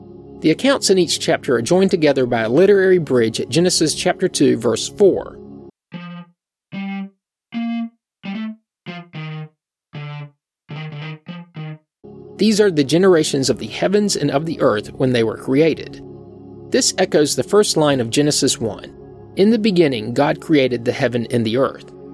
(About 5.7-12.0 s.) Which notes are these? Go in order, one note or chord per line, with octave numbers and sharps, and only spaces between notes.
F3
G3
A#3
G3
A3
F3
D#3
D3
D3
D#3
D3
D#3
F3
D#3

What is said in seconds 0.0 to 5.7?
The accounts in each chapter are joined together by a literary bridge at Genesis chapter 2, verse 4.